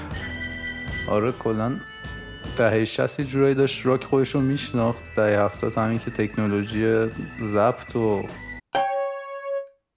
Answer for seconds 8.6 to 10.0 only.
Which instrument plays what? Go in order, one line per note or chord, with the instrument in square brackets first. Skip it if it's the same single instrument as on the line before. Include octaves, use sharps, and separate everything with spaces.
[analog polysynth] C#5 [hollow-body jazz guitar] G5